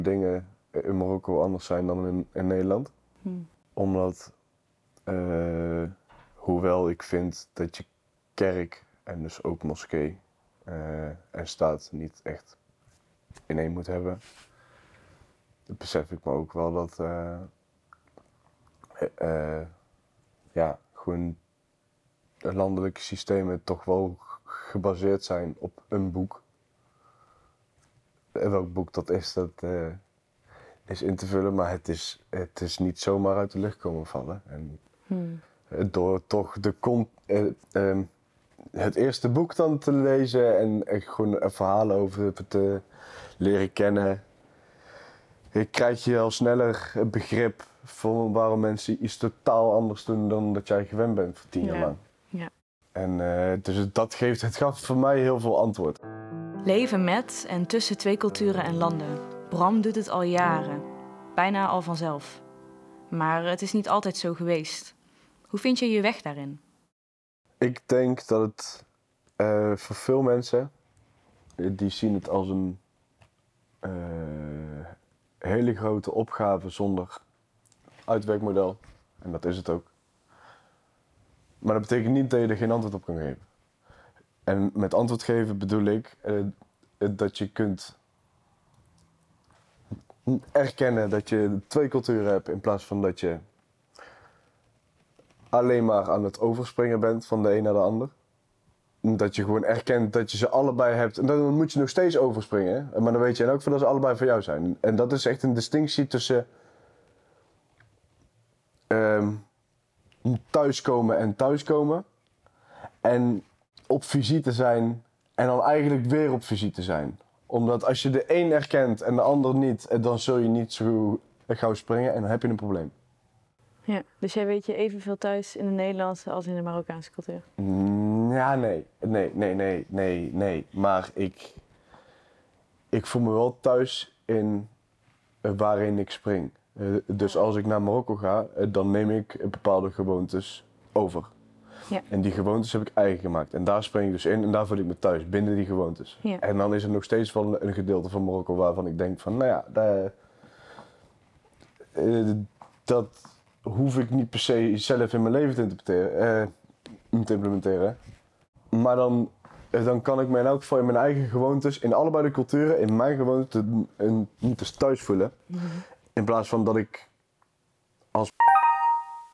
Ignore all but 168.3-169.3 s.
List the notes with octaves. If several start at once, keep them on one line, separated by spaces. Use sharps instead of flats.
A#5
G5
D#6
A#5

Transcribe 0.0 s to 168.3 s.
dingen in Marokko anders zijn dan in, in Nederland. Hmm. Omdat, eh, hoewel ik vind dat je kerk en dus ook moskee eh, en staat niet echt in moet hebben, besef ik me ook wel dat eh, ja, gewoon de landelijke systemen toch wel gebaseerd zijn op een boek. Welk boek dat is, dat eh, is in te vullen, maar het is, het is niet zomaar uit de lucht komen vallen. En Hmm. door toch de eh, ehm, het eerste boek dan te lezen en gewoon een verhaal over te leren kennen, krijg je al sneller begrip van waarom mensen iets totaal anders doen dan dat jij gewend bent voor tien jaar Ja. lang. Ja. En eh, dus dat geeft, het gaf voor mij heel veel antwoord. Leven met en tussen twee culturen en landen. Bram doet het al jaren, bijna al vanzelf. Maar het is niet altijd zo geweest. Hoe vind je je weg daarin? Ik denk dat het eh, voor veel mensen, die zien het als een eh, hele grote opgave zonder uitwerkmodel. En dat is het ook. Maar dat betekent niet dat je er geen antwoord op kan geven. En met antwoord geven bedoel ik eh, dat je kunt erkennen dat je twee culturen hebt in plaats van dat je alleen maar aan het overspringen bent van de een naar de ander. Dat je gewoon erkent dat je ze allebei hebt. En dan moet je nog steeds overspringen. Maar dan weet je en ook van dat ze allebei voor jou zijn. En dat is echt een distinctie tussen ehm, thuiskomen en thuiskomen. En op visite zijn en dan eigenlijk weer op visite zijn. Omdat als je de een erkent en de ander niet, eh, dan zul je niet zo gauw springen en dan heb je een probleem. Ja. Dus jij weet je evenveel thuis in de Nederlandse als in de Marokkaanse cultuur? Mm, Ja, nee. Nee, nee, nee, nee, nee. Maar ik, ik voel me wel thuis in eh, waarin ik spring. Eh, dus als ik naar Marokko ga, dan neem ik bepaalde gewoontes over. Ja. En die gewoontes heb ik eigen gemaakt. En daar spring ik dus in en daar voel ik me thuis, binnen die gewoontes. Ja. En dan is er nog steeds wel een gedeelte van Marokko waarvan ik denk van, nou ja, daar, eh, dat hoef ik niet per se zelf in mijn leven te interpreteren, eh, te implementeren. Maar dan, eh, dan kan ik me in elk geval in mijn eigen gewoontes, in allebei de culturen, in mijn gewoontes, een- eens thuis voelen. In plaats van dat ik als